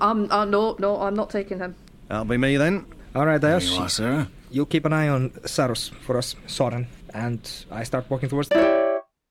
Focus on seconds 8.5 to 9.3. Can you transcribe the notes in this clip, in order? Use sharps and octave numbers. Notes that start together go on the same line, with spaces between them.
E4 G4 C#5 D5